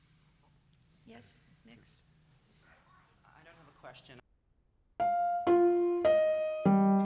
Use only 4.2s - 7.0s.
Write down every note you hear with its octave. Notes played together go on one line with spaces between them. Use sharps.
F5
F4
D#5
G3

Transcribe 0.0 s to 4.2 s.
Yes, next. I don't have a question.